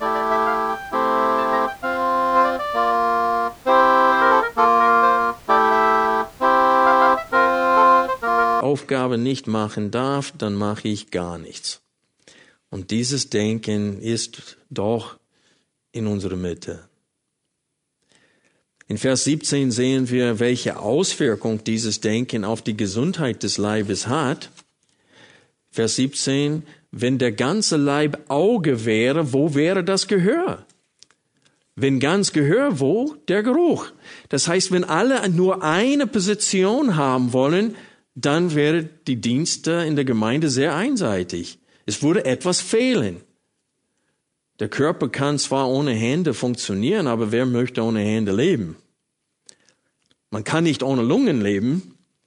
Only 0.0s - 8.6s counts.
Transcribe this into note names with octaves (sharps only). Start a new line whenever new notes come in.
A3 E4 G4 D5
D5
E5
F5
G5
A3 C4 E4 G4
A5
A#5
G5
C4 F4 F5
C5
D5
D5
A#3 F4
C4 E4 G4 C5
C5
A#4
A4
A#4
A#3 F4 A4
A#4
C5
A3 E4 G4 D5
E5
C4 E4 G4
F5
F5
E5
C4 F4 A#4
A4
C5
A#3 F4 A#4
A#4